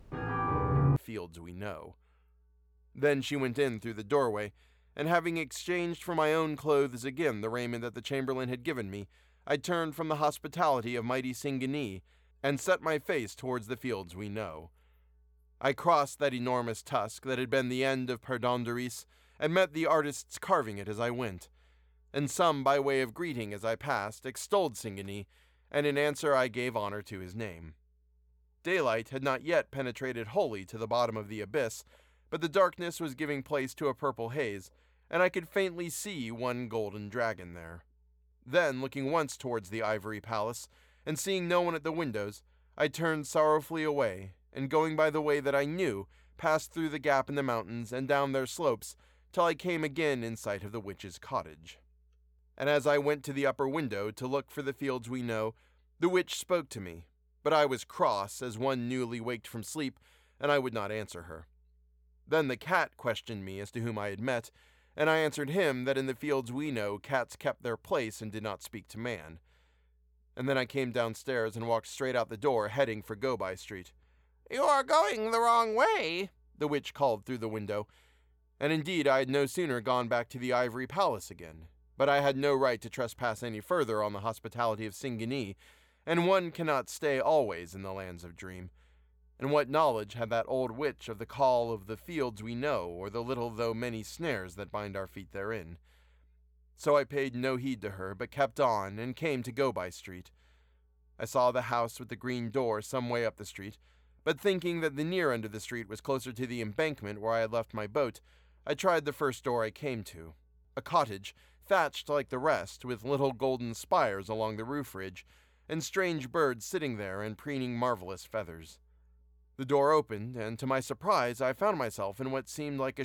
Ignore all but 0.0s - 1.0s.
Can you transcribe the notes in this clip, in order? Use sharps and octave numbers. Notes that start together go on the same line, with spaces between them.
A1 B3 C4 G#4 A#4 G#6
G5 A#5 B5 D6 A#6 D7
F1 D2 A#2 A#3 B4
C#3 F3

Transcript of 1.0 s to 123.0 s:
fields we know. Then she went in through the doorway, and having exchanged for my own clothes again the raiment that the chamberlain had given me, I turned from the hospitality of mighty Singanee, and set my face towards the fields we know. I crossed that enormous tusk that had been the end of Perdondaris, and met the artists carving it as I went. And some, by way of greeting as I passed, extolled Singanee, and in answer I gave honor to his name. Daylight had not yet penetrated wholly to the bottom of the abyss, but the darkness was giving place to a purple haze, and I could faintly see one golden dragon there. Then, looking once towards the ivory palace, and seeing no one at the windows, I turned sorrowfully away, and going by the way that I knew, passed through the gap in the mountains and down their slopes till I came again in sight of the witch's cottage. And as I went to the upper window to look for the fields we know, the witch spoke to me, but I was cross as one newly waked from sleep, and I would not answer her. Then the cat questioned me as to whom I had met, and I answered him that in the fields we know cats kept their place and did not speak to man. And then I came downstairs and walked straight out the door, heading for Go By Street. You are going the wrong way, the witch called through the window. And indeed, I had no sooner gone back to the ivory palace again, but I had no right to trespass any further on the hospitality of Singanee, and one cannot stay always in the lands of dream. And what knowledge had that old witch of the call of the fields we know, or the little though many snares that bind our feet therein? So I paid no heed to her, but kept on, and came to Go By Street. I saw the house with the green door some way up the street, but thinking that the near end of the street was closer to the embankment where I had left my boat, I tried the first door I came to. A cottage, thatched like the rest, with little golden spires along the roof ridge, and strange birds sitting there and preening marvelous feathers. The door opened, and to my surprise, I found myself in what seemed like a